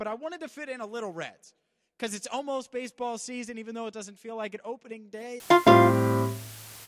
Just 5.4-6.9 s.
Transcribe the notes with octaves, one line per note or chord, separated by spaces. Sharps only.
F4 F5
A2 G3 C4 F4 G4 F5